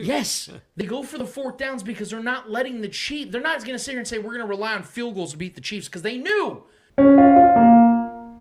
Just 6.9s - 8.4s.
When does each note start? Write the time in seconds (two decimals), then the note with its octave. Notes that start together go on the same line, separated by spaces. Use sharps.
6.98 C#4
7.18 F4
7.36 F4
7.56 A#3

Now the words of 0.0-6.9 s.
Yes, they go for the fourth downs because they're not letting the Chiefs. They're not going to sit here and say we're going to rely on field goals to beat the Chiefs because they knew